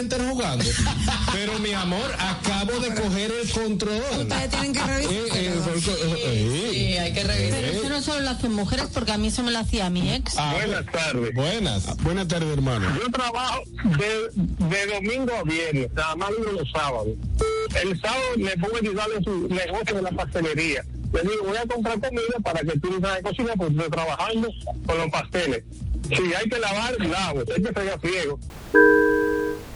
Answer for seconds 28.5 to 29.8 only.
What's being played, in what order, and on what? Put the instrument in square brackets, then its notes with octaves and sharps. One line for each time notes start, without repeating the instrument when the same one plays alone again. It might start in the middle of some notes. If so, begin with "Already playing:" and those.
[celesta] D#4 G#4 A#4 B5 G6 G#6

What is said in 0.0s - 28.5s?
entero jugando. Pero mi amor, acabo de coger el control. Ustedes tienen que revisar. Eh, eh, por- eh, Sí, hay que revisar. Pero eso no solo lo hacen mujeres, porque a mí eso me lo hacía mi ex. ah, Buenas tardes. Buenas. Buenas tardes, hermano. Yo trabajo de, de domingo a viernes, nada más los sábados. El sábado me pongo a ayudar en su negocio de la pastelería. Le digo, voy a comprar comida para que tú no sabes cocinar porque estoy trabajando con los pasteles. Si hay que lavar, lavo, hay que fregar friego.